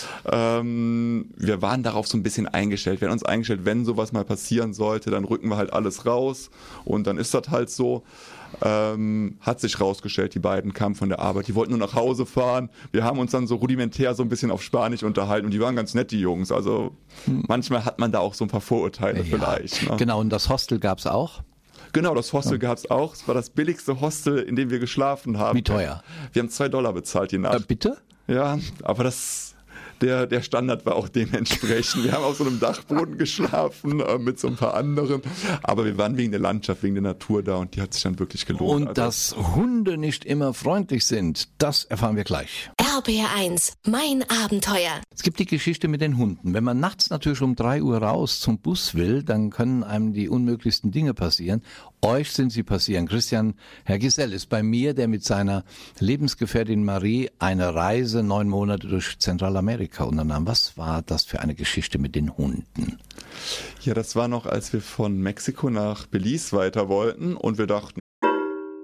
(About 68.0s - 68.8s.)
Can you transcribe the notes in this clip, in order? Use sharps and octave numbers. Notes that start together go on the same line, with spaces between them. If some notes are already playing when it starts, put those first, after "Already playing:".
D#4 F4 G4 B4 C#5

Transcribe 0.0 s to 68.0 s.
Ähm, wir waren darauf so ein bisschen eingestellt. Wir haben uns eingestellt, wenn sowas mal passieren sollte, dann rücken wir halt alles raus und dann ist das halt so. Ähm, hat sich rausgestellt, die beiden kamen von der Arbeit, die wollten nur nach Hause fahren. Wir haben uns dann so rudimentär so ein bisschen auf Spanisch unterhalten und die waren ganz nett, die Jungs. Also hm. manchmal hat man da auch so ein paar Vorurteile ja, vielleicht. Ne? Genau, und das Hostel gab's auch? Genau, das Hostel ja. gab's auch. Es war das billigste Hostel, in dem wir geschlafen haben. Wie teuer? Wir haben zwei Dollar bezahlt die Nacht. Äh, bitte? Ja, aber das der, der Standard war auch dementsprechend. Wir haben auf so einem Dachboden geschlafen äh, mit so ein paar anderen, aber wir waren wegen der Landschaft, wegen der Natur da und die hat sich dann wirklich gelohnt. Und also, dass Hunde nicht immer freundlich sind, das erfahren wir gleich. RBR1, mein Abenteuer. Es gibt die Geschichte mit den Hunden. Wenn man nachts natürlich um drei Uhr raus zum Bus will, dann können einem die unmöglichsten Dinge passieren. Euch sind sie passieren. Christian Herr Gisell ist bei mir, der mit seiner Lebensgefährtin Marie eine Reise neun Monate durch Zentralamerika unternahm. Was war das für eine Geschichte mit den Hunden? Ja, das war noch, als wir von Mexiko nach Belize weiter wollten und wir dachten